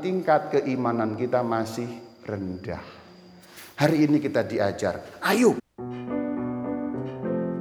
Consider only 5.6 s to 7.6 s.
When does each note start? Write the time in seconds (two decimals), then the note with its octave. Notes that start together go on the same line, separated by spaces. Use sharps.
5.78 B2
6.07 B3 D4
6.37 B2
6.64 B3 D4
6.94 C3
7.23 F3 A3 C4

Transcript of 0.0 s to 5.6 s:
tingkat keimanan kita masih rendah. Hari ini kita diajar, ayo